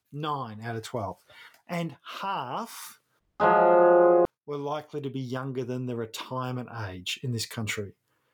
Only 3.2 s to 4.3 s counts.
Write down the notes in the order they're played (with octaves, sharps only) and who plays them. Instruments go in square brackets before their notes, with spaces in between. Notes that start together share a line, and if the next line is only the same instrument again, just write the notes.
[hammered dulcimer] F3 F#3 G#3 G#4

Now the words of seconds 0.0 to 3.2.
Nine out of 12 and half